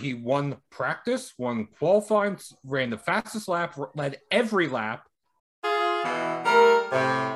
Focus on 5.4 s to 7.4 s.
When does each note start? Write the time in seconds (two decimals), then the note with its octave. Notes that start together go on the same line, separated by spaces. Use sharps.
5.64 F4 G#4
6.04 B2 E3
6.45 G3 A3 A#4
6.92 A2 C3